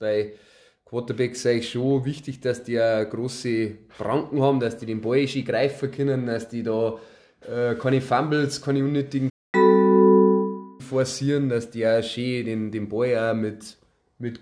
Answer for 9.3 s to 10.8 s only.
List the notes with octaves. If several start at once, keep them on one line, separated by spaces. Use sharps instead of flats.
G3 C4 F#4 A4 B5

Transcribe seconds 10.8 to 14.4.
forcieren, dass die auch schön den, den Ball auch mit, mit